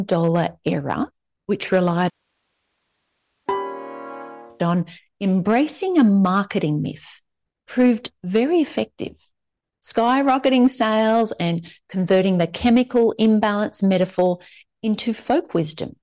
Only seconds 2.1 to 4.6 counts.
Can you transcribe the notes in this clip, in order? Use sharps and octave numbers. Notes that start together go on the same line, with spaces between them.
A#2 D#3 C#4 G4 B5